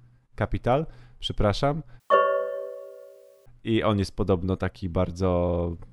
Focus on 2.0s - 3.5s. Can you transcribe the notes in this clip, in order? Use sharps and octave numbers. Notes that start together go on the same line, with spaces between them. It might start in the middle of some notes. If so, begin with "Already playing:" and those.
G4 B4 C#5 D#5 C#6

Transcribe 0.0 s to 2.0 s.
Capital, przepraszam,